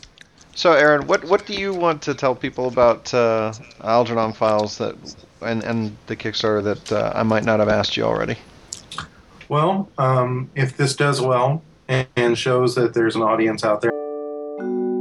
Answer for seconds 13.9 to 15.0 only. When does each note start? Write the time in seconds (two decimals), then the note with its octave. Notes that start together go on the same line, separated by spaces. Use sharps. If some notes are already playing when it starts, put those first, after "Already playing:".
Already playing: D4 A4 D5 F#5
14.58 G3 B3 F#4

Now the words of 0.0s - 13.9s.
So, Aaron, what what do you want to tell people about uh, Algernon Files that and and the Kickstarter that uh, I might not have asked you already? Well, um, if this does well and, and shows that there's an audience out there